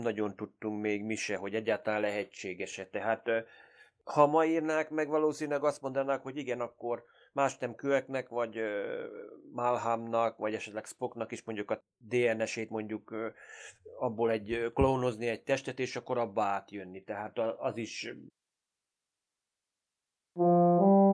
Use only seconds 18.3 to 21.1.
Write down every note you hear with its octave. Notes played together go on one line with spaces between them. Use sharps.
F3
G3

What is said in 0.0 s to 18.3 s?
nagyon tudtunk még mi se, hogy egyáltalán lehetséges-e. Tehát ha ma írnák meg, valószínűleg azt mondanák, hogy igen, akkor más nem kőeknek, vagy Malhamnak, vagy esetleg Spocknak is mondjuk a DNS-ét mondjuk abból egy klónozni egy testet, és akkor abba átjönni. Tehát az is